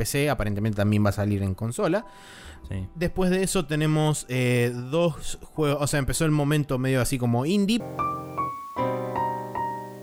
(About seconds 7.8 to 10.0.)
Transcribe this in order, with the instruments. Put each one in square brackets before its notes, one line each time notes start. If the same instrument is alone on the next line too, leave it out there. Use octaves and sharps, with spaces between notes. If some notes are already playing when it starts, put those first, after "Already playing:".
Already playing: [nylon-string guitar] F2 C3 D#3
[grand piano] D6
C#6
[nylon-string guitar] B2 G3 C4 D#4 [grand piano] B5
[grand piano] A#5
A#5